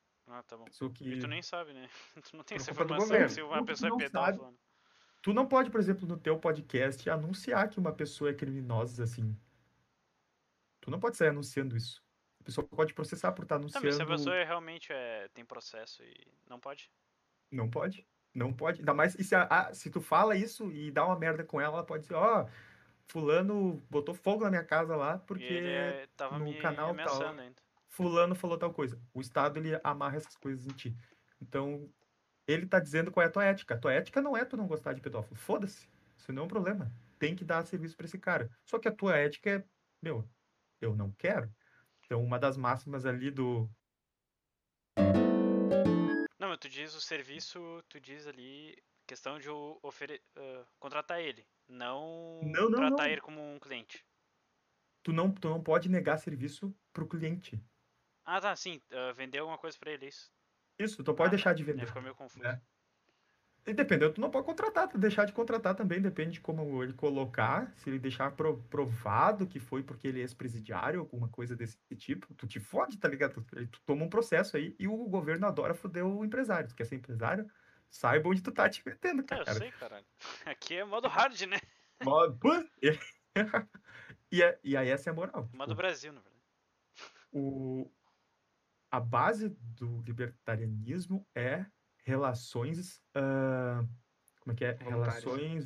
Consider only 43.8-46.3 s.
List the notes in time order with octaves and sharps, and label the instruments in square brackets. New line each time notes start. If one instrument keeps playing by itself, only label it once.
[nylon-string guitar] G2 F#3 D4 [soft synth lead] G3 [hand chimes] C5 E5
[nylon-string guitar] A3 B3 D#4 [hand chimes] E4 C5
[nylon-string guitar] G3 G4 [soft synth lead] C#5
[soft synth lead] F3 [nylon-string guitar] A3 [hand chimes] D4 E4 A4
[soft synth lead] G#6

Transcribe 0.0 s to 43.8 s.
Ah, tá bom. Pessoa que... E tu nem sabe, né? Tu não tem essa informação se uma pessoa é pedófila. Né? Tu não pode, por exemplo, no teu podcast, anunciar que uma pessoa é criminosa, assim. Tu não pode sair anunciando isso. A pessoa pode processar por estar anunciando. Tá, mas se a pessoa realmente é, tem processo e não pode? Não pode. Não pode. Ainda mais. E se, a, a, se tu fala isso e dá uma merda com ela, ela pode dizer, ó, oh, fulano botou fogo na minha casa lá porque ele é, tava no canal tal. Ainda. Fulano falou tal coisa. O Estado ele amarra essas coisas em ti. Então, ele tá dizendo qual é a tua ética. A tua ética não é tu não gostar de pedófilo. Foda-se. Isso não é um problema. Tem que dar serviço para esse cara. Só que a tua ética é, meu, eu não quero. Então, uma das máximas ali do.